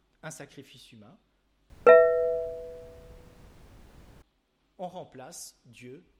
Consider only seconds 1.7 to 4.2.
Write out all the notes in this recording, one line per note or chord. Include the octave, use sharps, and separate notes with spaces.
B4 E5